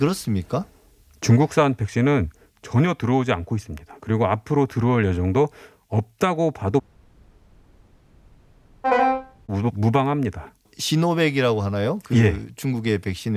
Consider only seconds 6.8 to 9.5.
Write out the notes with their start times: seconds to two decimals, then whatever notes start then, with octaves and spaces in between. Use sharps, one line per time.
8.84 C4
8.91 B3
8.98 C4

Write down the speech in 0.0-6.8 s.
그렇습니까? 중국산 백신은 전혀 들어오지 않고 있습니다. 그리고 앞으로 들어올 예정도 없다고 봐도